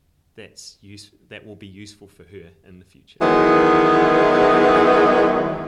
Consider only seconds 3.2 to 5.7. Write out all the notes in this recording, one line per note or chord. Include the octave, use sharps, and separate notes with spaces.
D#3 E3 F#3 G#3 B3